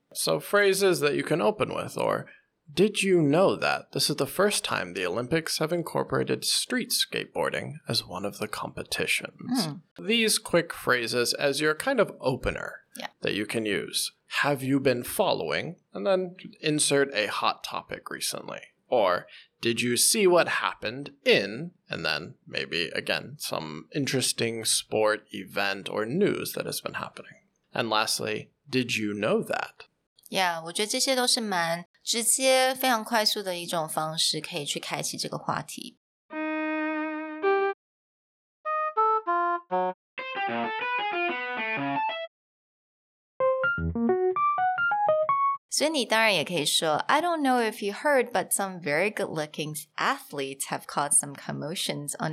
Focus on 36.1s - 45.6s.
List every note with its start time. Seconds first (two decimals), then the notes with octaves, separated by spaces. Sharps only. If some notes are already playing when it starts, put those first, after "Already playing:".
36.33 D#4
37.43 G4
38.65 D#5
38.97 A4
39.27 F4
39.71 F#3
40.19 C5
40.36 G4
40.49 A#2
40.64 A4
40.82 B4
40.99 G#4
41.13 F4
41.29 B3
41.57 A3
41.77 C#3
41.96 A5
42.09 E5
43.40 C5
43.64 F6
43.78 E2
43.95 A#3
44.09 F#4
44.36 D6
44.58 F#5
44.78 F6
44.91 G#5
45.09 D#5
45.29 C#6